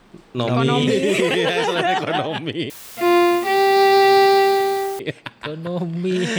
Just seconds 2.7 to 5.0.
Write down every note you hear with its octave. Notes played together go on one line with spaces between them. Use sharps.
F4
G4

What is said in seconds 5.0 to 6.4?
Ekonomi.